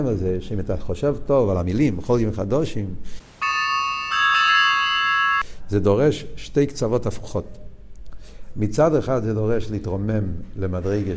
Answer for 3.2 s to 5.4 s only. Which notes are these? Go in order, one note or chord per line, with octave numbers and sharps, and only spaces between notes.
C#6 D#6 A6 C#7 E7
D#6 E6 G6 G#6 F7
C#6 D#6 E6 A6 E7 F#7
G6 G#6 C7 E7
C7